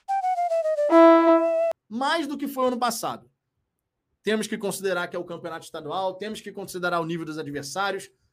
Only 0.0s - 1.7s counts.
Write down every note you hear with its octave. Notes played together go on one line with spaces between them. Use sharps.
G5
F#5
F5
E5
D#5
D5
E4 E5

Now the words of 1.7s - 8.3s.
Mais do que foi ano passado. Temos que considerar que é o campeonato estadual, temos que considerar o nível dos adversários,